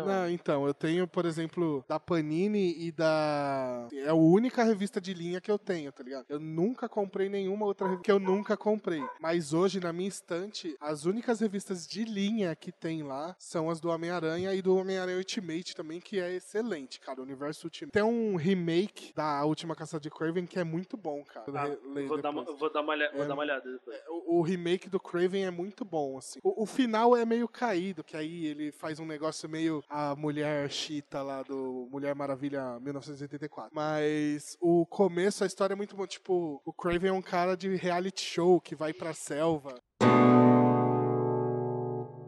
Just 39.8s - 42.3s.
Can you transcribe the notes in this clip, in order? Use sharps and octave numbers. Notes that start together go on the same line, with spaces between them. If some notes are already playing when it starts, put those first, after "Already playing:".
B2 D3 G#3 A3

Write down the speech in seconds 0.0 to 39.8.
mano? Não, então, eu tenho, por exemplo, da Panini e da. É a única revista de linha que eu tenho, tá ligado? Eu nunca comprei nenhuma outra revista que eu nunca comprei. Mas hoje, na minha estante, as únicas revistas de linha que tem lá são as do Homem-Aranha e do Homem-Aranha Ultimate também, que é excelente, cara. O universo Ultimate. Tem um remake da última caçada de Craven que é muito bom, cara. Ah, vou, dar uma, vou, dar uma olha- vou É. dar uma olhada depois. O, o remake do Craven é muito bom, assim. O, o final é meio caído, que aí ele faz um negócio meio a mulher chita lá do Mulher Maravilha 1984. Mas o começo, a história é muito boa. Tipo, o Craven é um cara de reality show que vai pra selva.